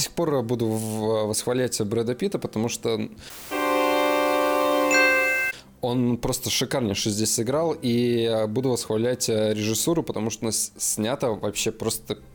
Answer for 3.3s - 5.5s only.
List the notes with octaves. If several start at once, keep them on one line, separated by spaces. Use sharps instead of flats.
D4 F#4 G4 C5
G6 C7 E7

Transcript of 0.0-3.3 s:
сих пор буду восхвалять Брэда Питта, потому что